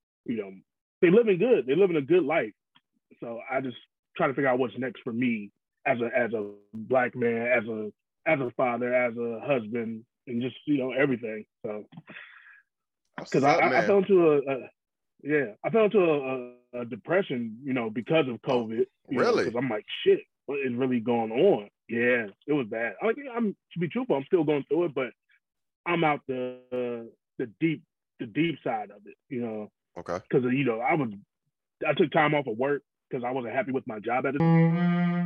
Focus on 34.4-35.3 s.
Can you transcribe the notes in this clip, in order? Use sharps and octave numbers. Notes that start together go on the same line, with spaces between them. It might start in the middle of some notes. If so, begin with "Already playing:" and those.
Already playing: E3
F3